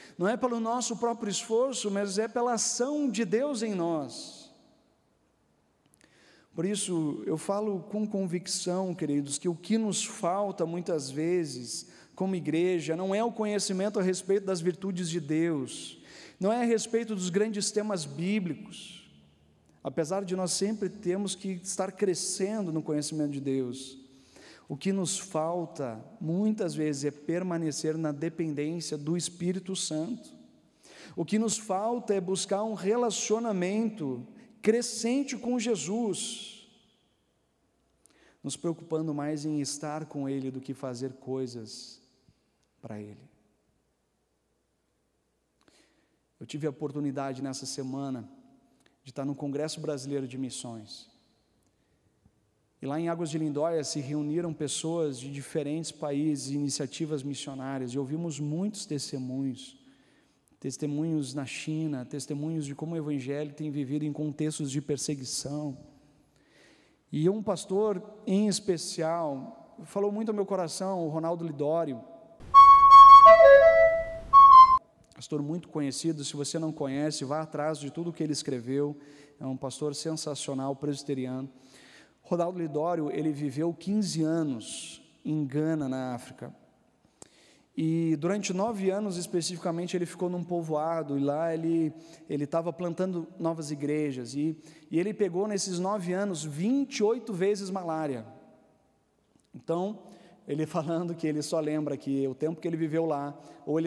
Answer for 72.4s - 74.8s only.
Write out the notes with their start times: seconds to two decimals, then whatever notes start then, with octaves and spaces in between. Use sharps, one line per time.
72.54 C#6
72.90 C#6
73.08 C#6
73.26 E5
73.39 E5
73.43 C#5
73.61 E5
74.33 C#6
74.50 C6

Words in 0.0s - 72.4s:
Não é pelo nosso próprio esforço, mas é pela ação de Deus em nós. Por isso, eu falo com convicção, queridos, que o que nos falta muitas vezes, como igreja, não é o conhecimento a respeito das virtudes de Deus, não é a respeito dos grandes temas bíblicos, apesar de nós sempre termos que estar crescendo no conhecimento de Deus. O que nos falta, muitas vezes, é permanecer na dependência do Espírito Santo. O que nos falta é buscar um relacionamento crescente com Jesus, nos preocupando mais em estar com Ele do que fazer coisas para Ele. Eu tive a oportunidade nessa semana de estar no Congresso Brasileiro de Missões. E lá em Águas de Lindóia se reuniram pessoas de diferentes países, iniciativas missionárias, e ouvimos muitos testemunhos. Testemunhos na China, testemunhos de como o Evangelho tem vivido em contextos de perseguição. E um pastor em especial falou muito ao meu coração, o Ronaldo Lidório,